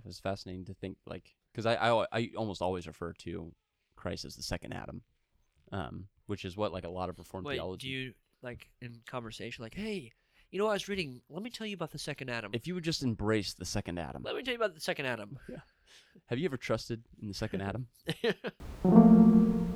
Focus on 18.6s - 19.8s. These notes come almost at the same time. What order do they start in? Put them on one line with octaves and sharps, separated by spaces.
F#3 F3 A3 A#3